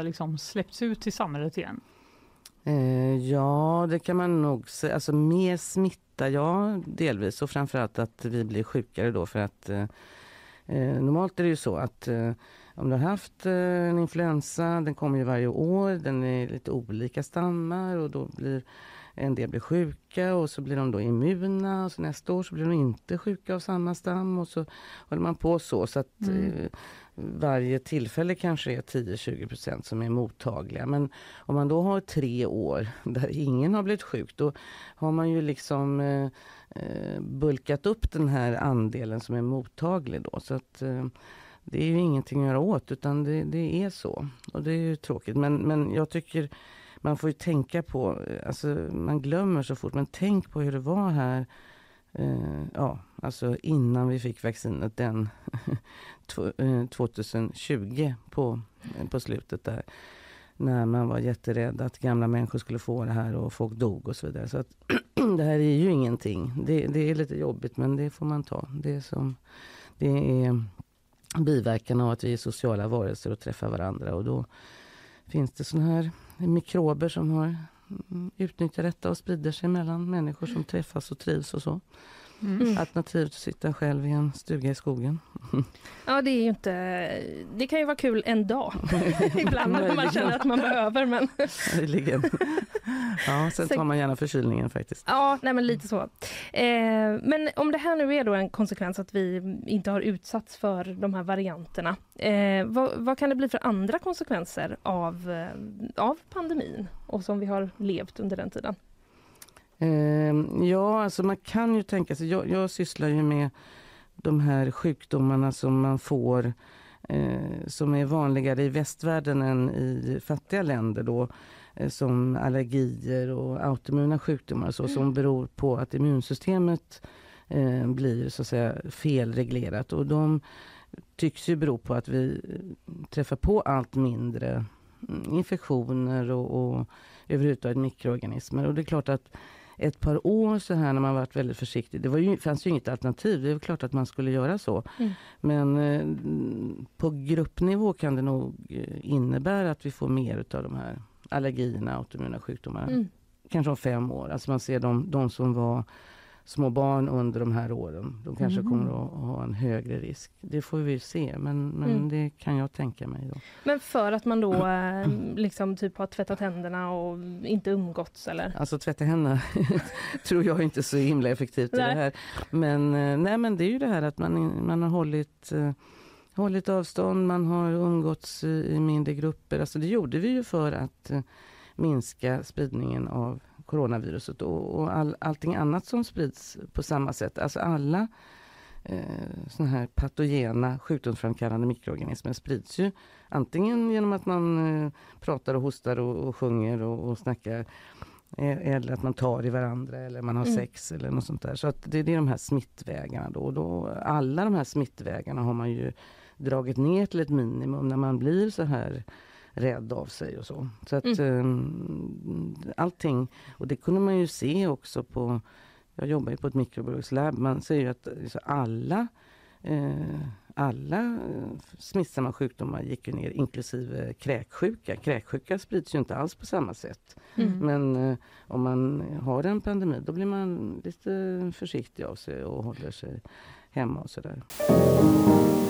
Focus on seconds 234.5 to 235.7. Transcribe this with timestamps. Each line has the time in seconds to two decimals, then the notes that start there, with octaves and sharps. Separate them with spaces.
234.60 D5
234.69 F2 C3 E3 G3 C#5 D#5
234.97 G#2 D#3 G#3
235.26 G#2 D#3 G3 A#3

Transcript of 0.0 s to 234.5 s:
liksom släppts ut i samhället igen? Eh, ja, det kan man nog säga. Alltså mer smitta, ja delvis och framförallt att vi blir sjukare då för att eh, eh, normalt är det ju så att eh, om du har haft eh, en influensa, den kommer ju varje år, den är lite olika stammar och då blir en del blir sjuka och så blir de då immuna och så nästa år så blir de inte sjuka av samma stam och så håller man på så. så att Mm. eh, varje tillfälle kanske är 10-20 procent som är mottagliga. Men om man då har tre år där ingen har blivit sjuk då har man ju liksom eh, eh, bulkat upp den här andelen som är mottaglig då. Så att eh, det är ju ingenting att göra åt utan det, det är så. Och det är ju tråkigt. Men, men jag tycker man får ju tänka på, eh, alltså man glömmer så fort, men tänk på hur det var här eh, ja, alltså innan vi fick vaccinet den 2020 eh, på, eh, på slutet där. När man var jätterädd att gamla människor skulle få det här och folk dog och så vidare. Så att det här är ju ingenting. Det, det är lite jobbigt men det får man ta. Det är som, det är biverkan av att vi är sociala varelser och träffar varandra och då finns det såna här mikrober som har mm, utnyttjat detta och sprider sig mellan människor som träffas och trivs och så. Mm. Alternativt att sitta själv i en stuga i skogen. Ja, det är ju inte... Det kan ju vara kul en dag ibland när man känner att man behöver, men Möjligen. Ja, sen Sen- tar man gärna förkylningen faktiskt. ja, nej men lite så. Eh, men om det här nu är då en konsekvens att vi inte har utsatts för de här varianterna, eh, vad, vad kan det bli för andra konsekvenser av, eh, av pandemin och som vi har levt under den tiden? Eh, ja, alltså man kan ju tänka sig, jag, jag sysslar ju med de här sjukdomarna som man får eh, som är vanligare i västvärlden än i fattiga länder då eh, som allergier och autoimmuna sjukdomar så, som beror på att immunsystemet eh, blir så att säga felreglerat. Och de tycks ju bero på att vi eh, träffar på allt mindre mm, infektioner och, och överhuvudtaget mikroorganismer. Och det är klart att ett par år så här när man varit väldigt försiktig. Det var ju, fanns ju inget alternativ. Det är klart att man skulle göra så. Mm. Men eh, på gruppnivå kan det nog eh, innebära att vi får mer av de här allergierna, autoimmuna sjukdomarna. Mm. Kanske om fem år. Alltså man ser de, de som var små barn under de här åren. De kanske Mhm. kommer att ha en högre risk. Det får vi se, men, men Mm. det kan jag tänka mig. Då. Men för att man då eh, liksom typ har tvättat händerna och inte umgåtts eller? Alltså tvätta händerna tror jag inte är så himla effektivt i Nej. det här. Men, eh, nej, men det är ju det här att man, man har hållit, eh, hållit avstånd, man har umgåtts i, mindre grupper. Alltså det gjorde vi ju för att minska spridningen av coronaviruset och, och all, allting annat som sprids på samma sätt. Alltså alla eh, såna här patogena sjukdomsframkallande mikroorganismer sprids ju antingen genom att man eh, pratar och hostar och, och sjunger och, och snackar eh, eller att man tar i varandra eller man har Mm. sex eller något sånt där. Så att det, det är de här smittvägarna då. Och då. Alla de här smittvägarna har man ju dragit ner till ett minimum när man blir så här rädd av sig och så. Så att Mm. eh, allting, och det kunde man ju se också på jag jobbar ju på ett mikrobiologslab, man säger ju att alla eh, alla eh, smittsamma sjukdomar gick ju ner, inklusive kräksjuka. Kräksjuka sprids ju inte alls på samma sätt. Mm. Men eh, om man har en pandemi, då blir man lite försiktig av sig och håller sig hemma och sådär.